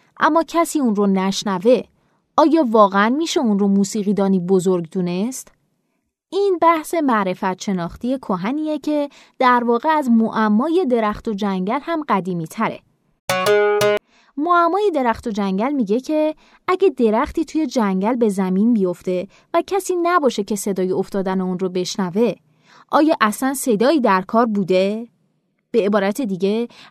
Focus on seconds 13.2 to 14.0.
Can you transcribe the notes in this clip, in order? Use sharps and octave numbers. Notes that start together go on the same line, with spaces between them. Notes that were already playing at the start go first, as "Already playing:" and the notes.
F#3
G#3
G#3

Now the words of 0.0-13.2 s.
اما کسی اون رو نشنوه آیا واقعا میشه اون رو موسیقیدانی بزرگ دونست؟ این بحث معرفت شناختی کهنیه که در واقع از معمای درخت و جنگل هم قدیمی تره.